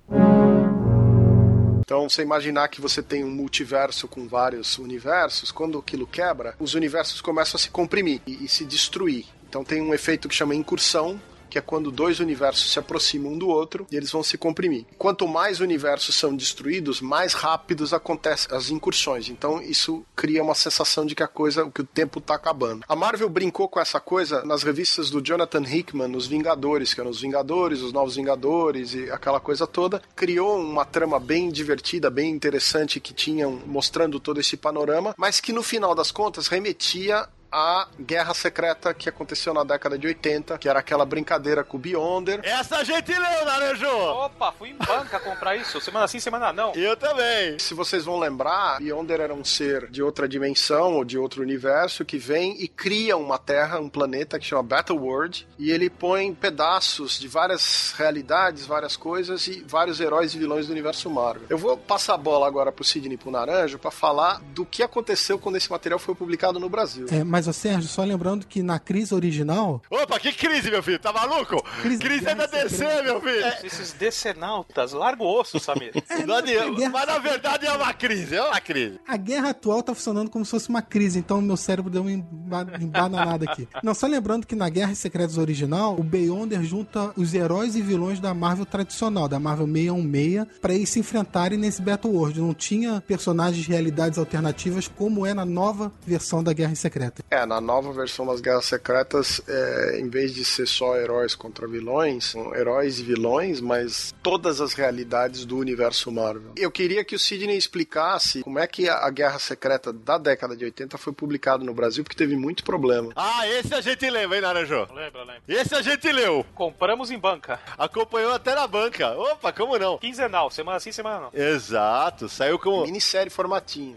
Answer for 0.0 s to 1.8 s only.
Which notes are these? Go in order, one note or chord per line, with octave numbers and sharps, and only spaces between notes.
F1 C#3 F#3 G#3 C#4
A#1 F#2